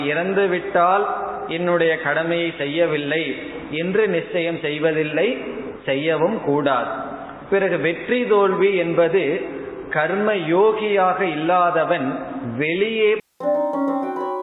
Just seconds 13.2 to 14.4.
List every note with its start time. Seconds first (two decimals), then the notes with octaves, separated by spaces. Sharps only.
13.40 C4 D4
13.54 D#4
13.73 C#4
13.88 C4
14.02 F#4 G5
14.16 C#5 B5